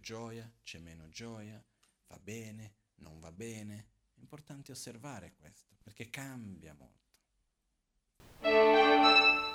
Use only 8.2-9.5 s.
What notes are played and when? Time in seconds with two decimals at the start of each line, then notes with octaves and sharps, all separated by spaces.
8.43 A3 D4 A4 E5
8.74 G5
9.03 E6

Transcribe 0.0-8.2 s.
gioia, c'è meno gioia, va bene, non va bene. È importante osservare questo perché cambia molto.